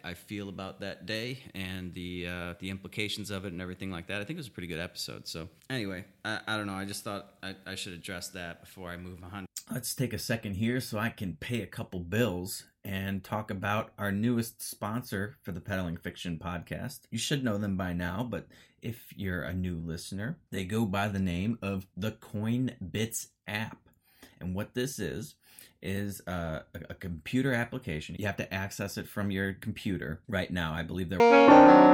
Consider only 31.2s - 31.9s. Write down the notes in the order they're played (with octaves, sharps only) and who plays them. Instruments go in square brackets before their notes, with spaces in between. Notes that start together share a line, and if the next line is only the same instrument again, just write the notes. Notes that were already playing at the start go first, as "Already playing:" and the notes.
Already playing: [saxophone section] A#3
C#4
[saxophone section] D#3 [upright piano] C4 D4
[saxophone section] F#3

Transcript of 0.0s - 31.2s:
I feel about that day and the uh, the implications of it and everything like that. I think it was a pretty good episode. So anyway, I, I don't know. I just thought I, I should address that before I move on. Let's take a second here so I can pay a couple bills and talk about our newest sponsor for the Peddling Fiction podcast. You should know them by now, but if you're a new listener, they go by the name of the Coinbits app. And what this is, is a, a, computer application. You have to access it from your computer. Right now, I believe they're